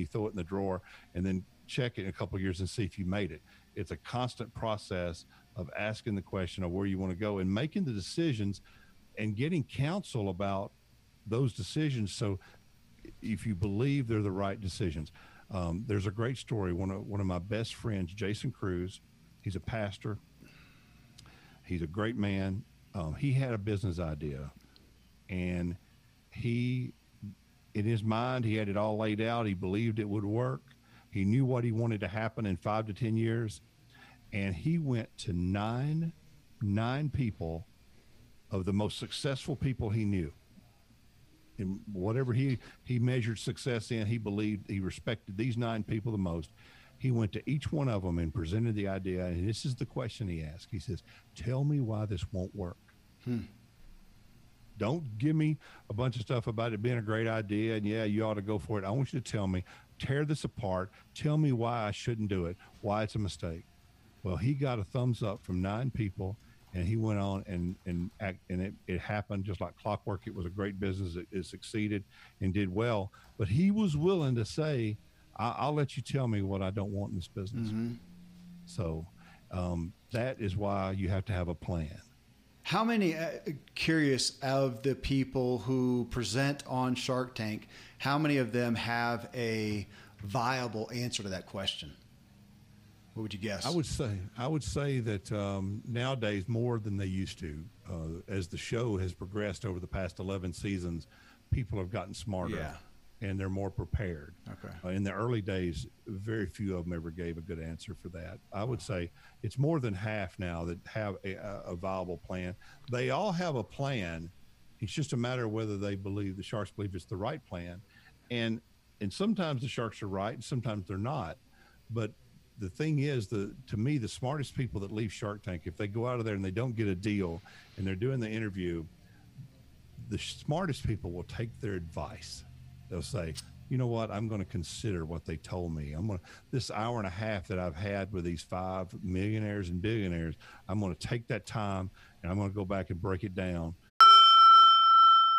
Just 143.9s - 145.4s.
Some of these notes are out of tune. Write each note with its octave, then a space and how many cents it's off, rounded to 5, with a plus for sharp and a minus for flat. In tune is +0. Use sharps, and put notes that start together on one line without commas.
E6 +25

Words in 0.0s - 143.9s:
You throw it in the drawer and then check it in a couple years and see if you made it. It's a constant process of asking the question of where you want to go and making the decisions and getting counsel about those decisions. So if you believe they're the right decisions. Um, there's a great story. One of one of my best friends, Jason Cruz, he's a pastor. He's a great man. Um, he had a business idea, and he, in his mind, he had it all laid out. He believed it would work. He knew what he wanted to happen in five to ten years, and he went to nine, nine people, of the most successful people he knew in whatever he he measured success in, he believed he respected these nine people the most. He went to each one of them and presented the idea, and this is the question he asked. He says, "Tell me why this won't work." Hmm. Don't give me a bunch of stuff about it being a great idea and yeah, you ought to go for it. I want you to tell me, tear this apart. Tell me why I shouldn't do it, why it's a mistake. Well, he got a thumbs up from nine people and he went on and and act, and it, it happened just like clockwork. It was a great business. It, it succeeded and did well. But he was willing to say, I, will let you tell me what I don't want in this business." Mm-hmm. So um, that is why you have to have a plan. How many, uh, curious, of the people who present on Shark Tank, how many of them have a viable answer to that question? What would you guess? I would say I would say that um, nowadays more than they used to. Uh, as the show has progressed over the past eleven seasons, people have gotten smarter. Yeah. And they're more prepared. Okay. Uh, in the early days, very few of them ever gave a good answer for that. I would say it's more than half now that have a, a viable plan. They all have a plan. It's just a matter of whether they believe the sharks believe it's the right plan, and and sometimes the sharks are right, and sometimes they're not. But the thing is, the to me, the smartest people that leave Shark Tank, if they go out of there and they don't get a deal, and they're doing the interview, the smartest people will take their advice. They'll say, you know what, I'm going to consider what they told me. I'm going to this hour and a half that I've had with these five millionaires and billionaires. I'm going to take that time and I'm going to go back and break it down,